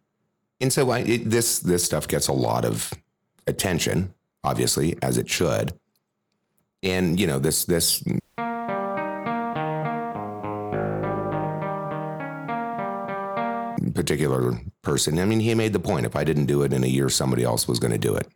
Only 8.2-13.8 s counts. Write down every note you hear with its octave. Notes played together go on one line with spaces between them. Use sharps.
A#3
G3
D#4
A#3
D#3
A#3
G#2
G#2
G#1
G3
D#3
G3
D#3
C#4
A#3
G3
G3
A#3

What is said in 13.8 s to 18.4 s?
particular person. I mean, he made the point: if I didn't do it in a year, somebody else was going to do it.